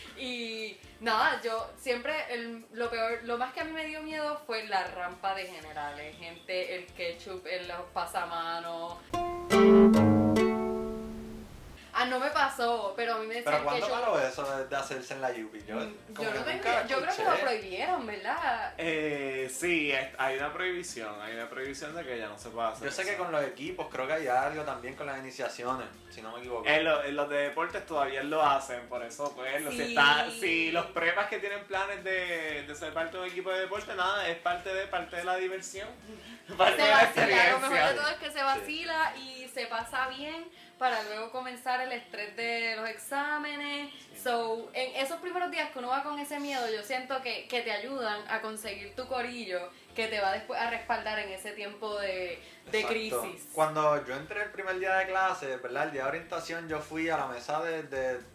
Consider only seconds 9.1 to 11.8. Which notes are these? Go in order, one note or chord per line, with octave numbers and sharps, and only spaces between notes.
F4
G3 A3 G4
D#2 G#2
A3 F#4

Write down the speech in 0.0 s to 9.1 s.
Y nada, yo siempre, el- lo peor, lo más que a mí me dio miedo fue la rampa de generales. Gente, el ketchup en los pasamanos.